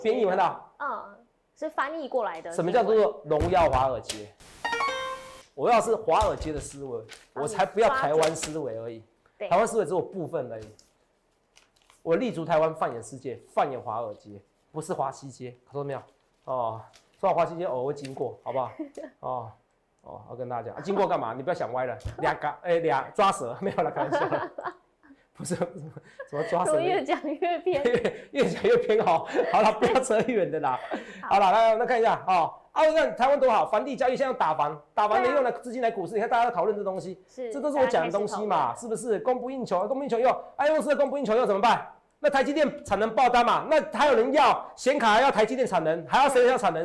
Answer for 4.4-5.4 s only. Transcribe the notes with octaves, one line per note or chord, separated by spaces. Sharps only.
A#5
A#4
C#6
C5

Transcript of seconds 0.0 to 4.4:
编译有看到？嗯，是翻译过来的，什么叫做荣耀华尔街？